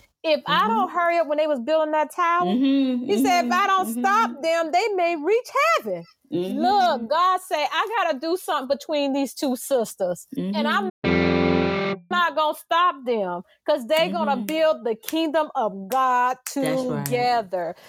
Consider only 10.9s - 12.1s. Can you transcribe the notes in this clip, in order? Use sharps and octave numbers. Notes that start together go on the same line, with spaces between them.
F2 F3 G3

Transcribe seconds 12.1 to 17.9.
not gonna stop them because they're gonna build the kingdom of God together.